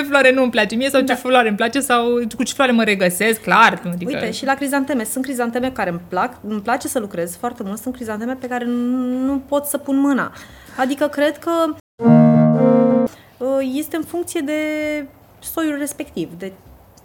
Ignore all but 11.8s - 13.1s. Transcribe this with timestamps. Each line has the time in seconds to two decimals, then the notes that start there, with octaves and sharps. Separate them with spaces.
12.01 D#3 A#3
12.55 A#3 C4